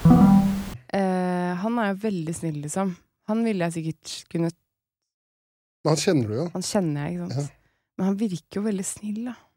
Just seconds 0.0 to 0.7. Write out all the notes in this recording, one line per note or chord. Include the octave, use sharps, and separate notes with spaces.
E3
B3
E3
G3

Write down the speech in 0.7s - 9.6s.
Eh, han er jo veldig snill, liksom. Han ville jeg sikkert kunne Men han kjenner du jo. Han kjenner jeg, ikke sant. Ja. Men han virker jo veldig snill, da.